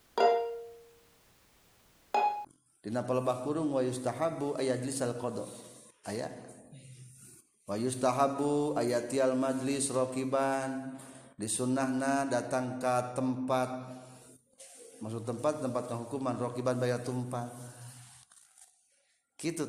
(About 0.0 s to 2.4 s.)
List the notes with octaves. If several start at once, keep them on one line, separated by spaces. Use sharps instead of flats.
A#4 F5
G#5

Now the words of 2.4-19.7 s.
dina pelebah kurung wa yustahabu ayajlisal qada ayat wa yustahabu ayatial majlis rokiban disunnahna datang ke tempat maksud tempat tempat hukuman rokiban bayar tumpah gitu